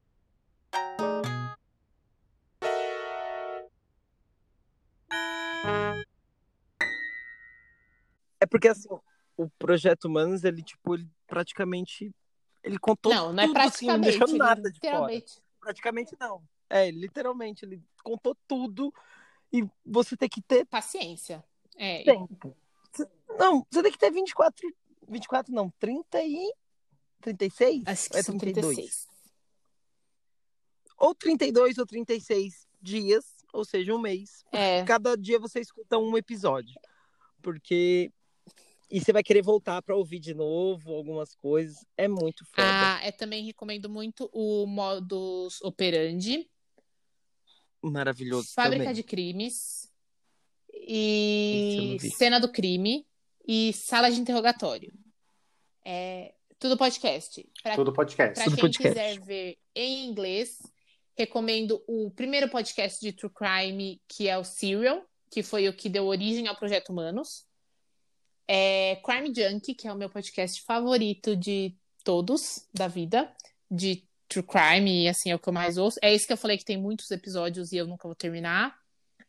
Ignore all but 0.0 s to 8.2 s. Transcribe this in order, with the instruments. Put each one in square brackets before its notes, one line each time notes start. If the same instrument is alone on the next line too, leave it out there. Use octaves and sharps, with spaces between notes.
[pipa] F#3 G5 A#5
[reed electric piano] A3 G#4 D5 [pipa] D#4
[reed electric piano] B2 [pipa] G#3 G#4
[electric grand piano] F#4 A4 A#4 D#5 E5 F#5
[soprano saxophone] E4 [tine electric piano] A5 F#6 A#6 [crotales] G#6 D7 G7
[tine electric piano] A1 G#4 [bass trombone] G#3
[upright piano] A#6 B6